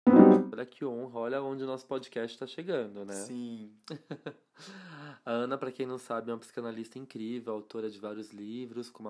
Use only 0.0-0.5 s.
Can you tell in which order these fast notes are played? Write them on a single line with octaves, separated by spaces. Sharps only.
B3 C4 F#3 D#4 G3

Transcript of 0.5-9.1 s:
Olha que honra, olha onde o nosso podcast está chegando, né? Sim. A Ana, para quem não sabe, é uma psicanalista incrível, autora de vários livros, como